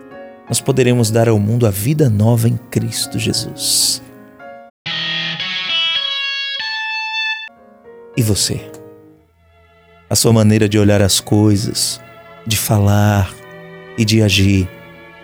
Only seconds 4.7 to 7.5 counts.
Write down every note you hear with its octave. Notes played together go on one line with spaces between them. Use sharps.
E3 D#5
F#4 C#5
E4
C#5
A5